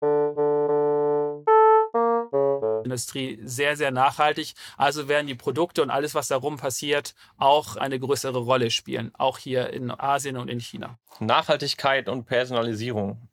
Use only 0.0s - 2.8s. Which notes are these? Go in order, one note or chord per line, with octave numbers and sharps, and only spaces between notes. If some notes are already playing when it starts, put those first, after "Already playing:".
D3
D3
D3
A4
A#3
C#3
A2